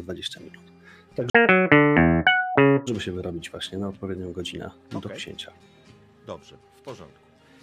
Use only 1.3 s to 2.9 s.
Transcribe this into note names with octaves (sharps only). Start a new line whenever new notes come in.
A#3
F#3
D3
E2
F#5
C#3